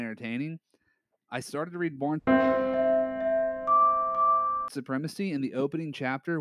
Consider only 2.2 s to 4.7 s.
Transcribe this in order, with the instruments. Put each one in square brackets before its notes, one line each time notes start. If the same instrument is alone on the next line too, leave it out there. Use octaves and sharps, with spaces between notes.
[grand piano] C4 [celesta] E5
[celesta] E5
E5
D6
D6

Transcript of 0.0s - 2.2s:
entertaining. I started to read Bourne